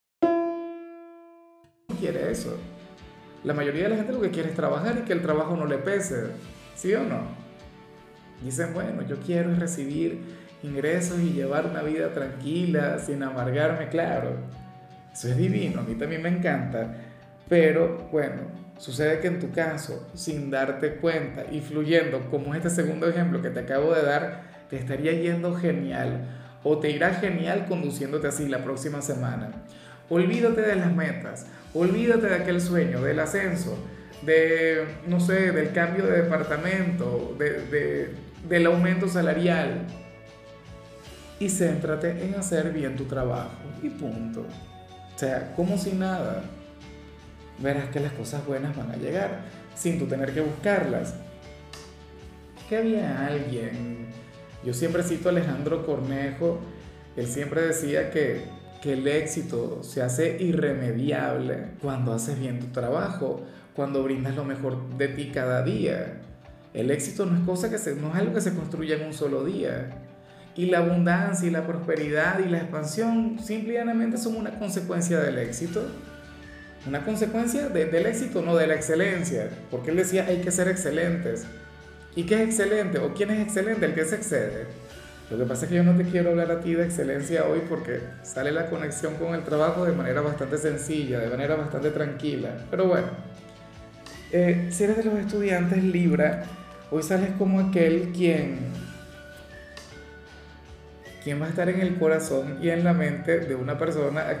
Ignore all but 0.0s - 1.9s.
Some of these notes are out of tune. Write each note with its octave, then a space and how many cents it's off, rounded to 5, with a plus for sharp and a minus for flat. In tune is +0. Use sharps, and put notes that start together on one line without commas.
E4 +40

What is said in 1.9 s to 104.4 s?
quiere eso. La mayoría de la gente lo que quiere es trabajar y que el trabajo no le pese. ¿Sí o no? Dicen, bueno, yo quiero recibir ingresos y llevar una vida tranquila, sin amargarme, claro. Eso es divino, a mí también me encanta. Pero bueno, sucede que en tu caso, sin darte cuenta y fluyendo, como este segundo ejemplo que te acabo de dar, te estaría yendo genial o te irá genial conduciéndote así la próxima semana. olvídate de las metas, olvídate de aquel sueño, del ascenso, de, no sé, del cambio de departamento, de, del aumento salarial. Y céntrate en hacer bien tu trabajo y punto. O sea, como si nada. Verás que las cosas buenas van a llegar sin tú tener que buscarlas. Que había alguien, yo siempre cito a Alejandro Cornejo, él siempre decía que, que el éxito se hace irremediable cuando haces bien tu trabajo, cuando brindas lo mejor de ti cada día. El éxito no es, cosa que se, no es algo que se construya en un solo día. Y la abundancia y la prosperidad y la expansión simplemente son una consecuencia del éxito. Una consecuencia del éxito, no de la excelencia. Porque él decía, hay que ser excelentes. ¿Y qué es excelente? ¿O quién es excelente? El que se excede. Lo que pasa es que yo no te quiero hablar a ti de excelencia hoy porque sale la conexión con el trabajo de manera bastante sencilla, de manera bastante tranquila. Pero bueno, eh, si eres de los estudiantes Libra, hoy sales como aquel quien, quien va a estar en el corazón y en la mente de una persona a